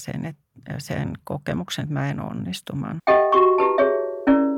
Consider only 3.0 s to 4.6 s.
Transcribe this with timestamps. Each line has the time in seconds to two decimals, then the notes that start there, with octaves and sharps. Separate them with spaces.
3.07 G4 A4 D#5 E5 F#5 G5
3.32 F#4 G4 C#6
3.58 E4 G4 B4 A5
3.78 G#4 C#5 E5
4.27 C#4 E4 A#4 D5